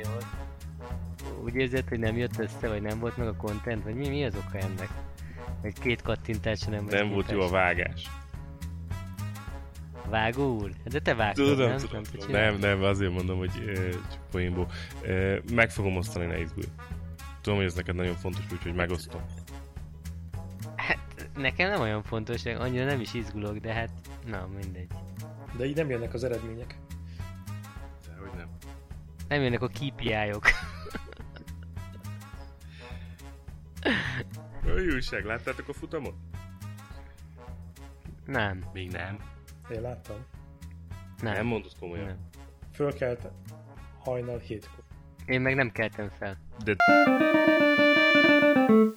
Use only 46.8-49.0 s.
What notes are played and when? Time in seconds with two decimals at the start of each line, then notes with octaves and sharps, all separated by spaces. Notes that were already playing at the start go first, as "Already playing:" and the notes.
Already playing: F5
46.89 D4
47.07 C4 D5
47.20 D#4
47.34 D#4
47.47 D#4
47.60 D4
47.79 D4
47.96 D#4
48.15 D4
48.24 D#4
48.29 D4
48.42 D4
48.56 C4
48.69 A3